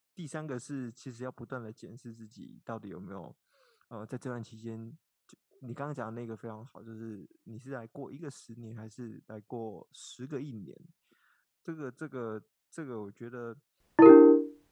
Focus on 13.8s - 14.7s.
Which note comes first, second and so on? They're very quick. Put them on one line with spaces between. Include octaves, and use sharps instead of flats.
E4 A#4 G4 D4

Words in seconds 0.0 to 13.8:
第三个是其实要不断的检视自己到底有没有呃在这段期间。就你刚刚讲的那个非常好，就是你是来过一个十年，还是来过十个一年？这个、这个、这个，我觉得，